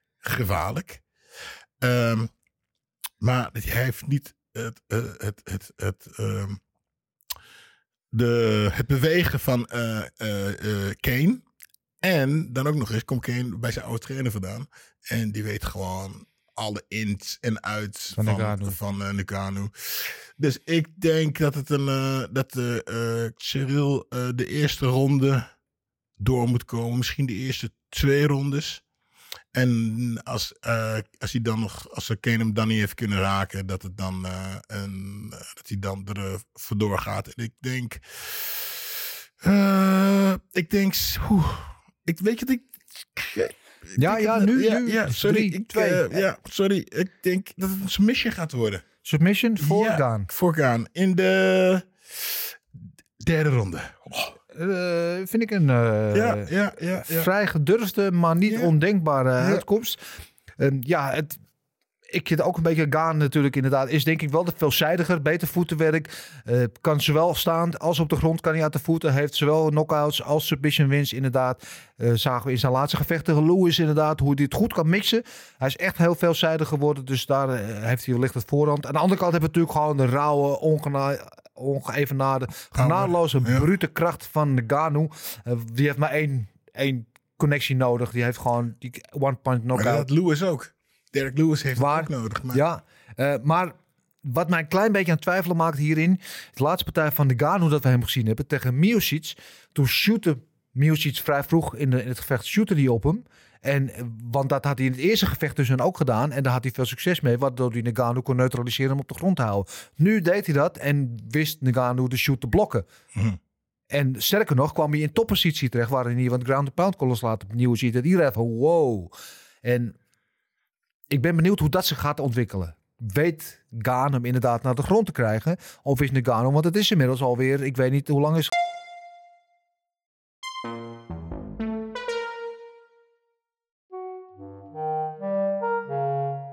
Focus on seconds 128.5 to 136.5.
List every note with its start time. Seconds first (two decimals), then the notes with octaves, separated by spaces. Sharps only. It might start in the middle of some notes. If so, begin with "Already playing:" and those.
128.52 F5
130.43 C6
130.64 A#2
131.10 E2
131.31 G#1
131.59 A3
131.95 B4
132.08 A#4
133.92 F#4
134.33 G2
134.70 D#3
135.19 G3
135.62 A#4
135.87 C#3